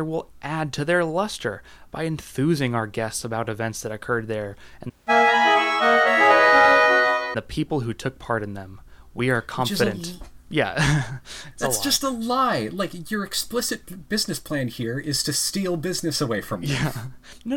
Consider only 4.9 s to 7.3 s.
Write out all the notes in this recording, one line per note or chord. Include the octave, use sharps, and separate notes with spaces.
A#3 E5 G#5
A#5
G#5 B5
E4 G#4
C#6 E6
A#3 D#5 F#5
C#5 E5
E4 G#4
B4 D#5
C#4
F#4